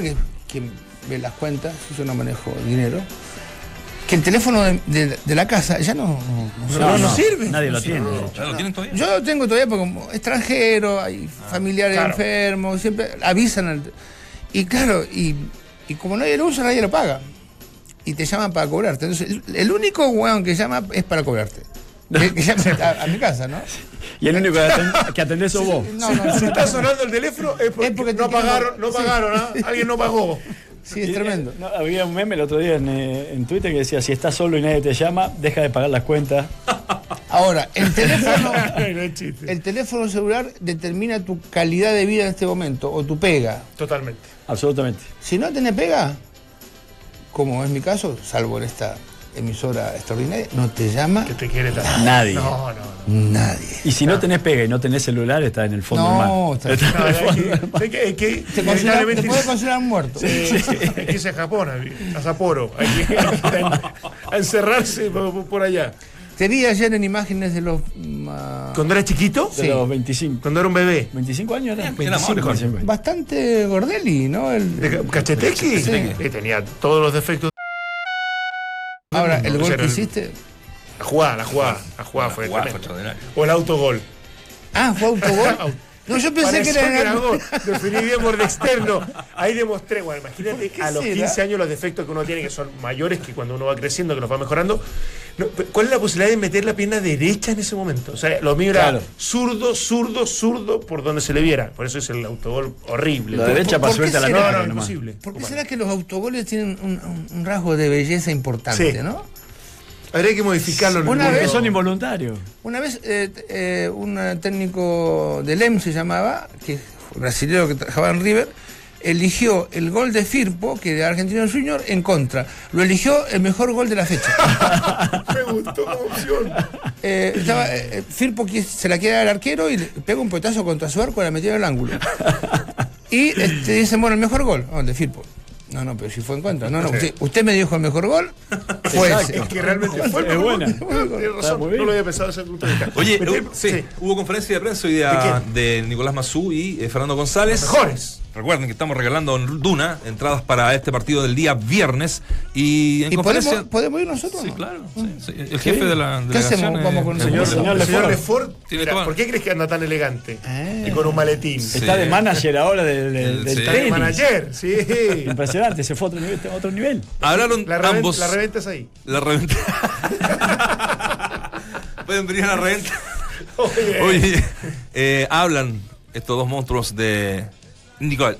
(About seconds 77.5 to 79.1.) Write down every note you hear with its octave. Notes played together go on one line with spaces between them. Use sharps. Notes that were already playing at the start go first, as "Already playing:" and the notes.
F5
F#5
F#5